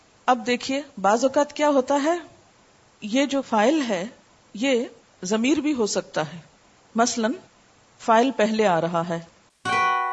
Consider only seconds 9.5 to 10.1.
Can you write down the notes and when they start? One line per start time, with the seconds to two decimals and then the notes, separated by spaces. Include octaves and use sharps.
9.65 F#4
9.69 G5
9.72 B4